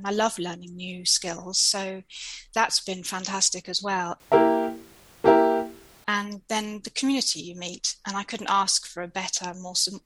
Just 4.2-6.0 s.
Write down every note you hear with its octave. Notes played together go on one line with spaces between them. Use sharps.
A#3 E4 G4 A#4 E5
A#3 E4 G4 A#4 E5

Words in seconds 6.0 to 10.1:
And then the community you meet, and I couldn't ask for a better, more su-